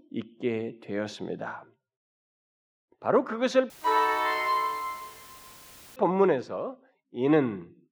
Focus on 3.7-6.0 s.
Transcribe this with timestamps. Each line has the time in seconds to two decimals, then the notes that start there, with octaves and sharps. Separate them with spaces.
3.84 D#4 F#4 A4 B5
4.25 C6